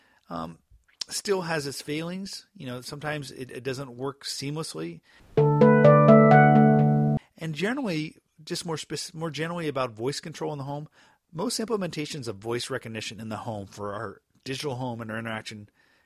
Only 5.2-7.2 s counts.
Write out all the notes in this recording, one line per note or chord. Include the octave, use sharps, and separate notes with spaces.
D3 A4
A3 B4
D3 D5
A3 E5
D3 F#5
A3
D3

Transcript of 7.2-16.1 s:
and generally, just more more generally about voice control in the home, most implementations of voice recognition in the home for our digital home and our interaction